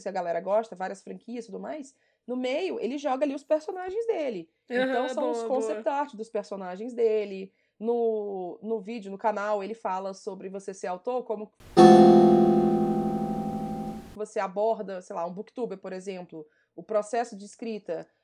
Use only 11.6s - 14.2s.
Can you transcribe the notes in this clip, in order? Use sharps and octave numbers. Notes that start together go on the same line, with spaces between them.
A1 G#3 C4 F4 F#4 A5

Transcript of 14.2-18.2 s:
você aborda, sei lá, um booktuber, por exemplo, o processo de escrita,